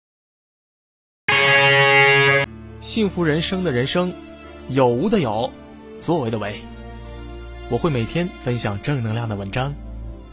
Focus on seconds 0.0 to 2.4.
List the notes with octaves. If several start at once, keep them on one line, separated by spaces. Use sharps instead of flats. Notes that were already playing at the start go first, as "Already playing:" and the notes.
G#4 C#5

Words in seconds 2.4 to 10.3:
幸福人生的人生，有无的有，作为的为。我会每天分享正能量的文章。